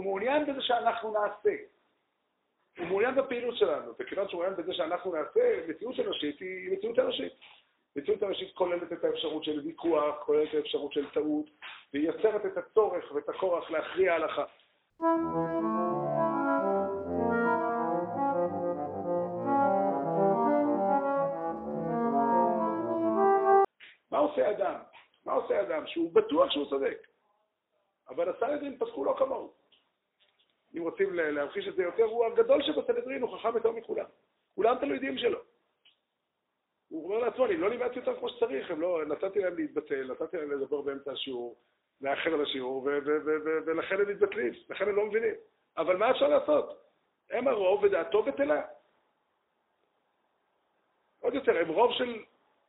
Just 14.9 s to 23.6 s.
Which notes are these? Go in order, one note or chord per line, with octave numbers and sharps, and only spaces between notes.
E4
E2
E3
E4
A3
F3
D3
A3
E4
C#4
E4
G3
F2
F2
F2
A#3
A#4
E4
A#3
E3
F3
A2
C#4
F3
G2
F3
D3
G2
F3
A#2
A#2
C#4
G3
C#3
E3
E3
G3
A#3
D4
A#2
G3
C#4
C#4
E3
E3
D2
D2
E3
A#3
C#3
A#3
F3
A3
E4
A#2
E4
A3
G4
A3
G4